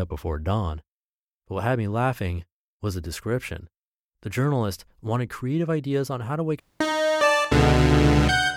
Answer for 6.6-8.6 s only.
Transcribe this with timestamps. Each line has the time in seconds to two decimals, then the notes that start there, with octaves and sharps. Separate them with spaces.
6.80 D#4
7.21 D5 A5
7.52 C#2 B2 D3
8.29 F#5 G6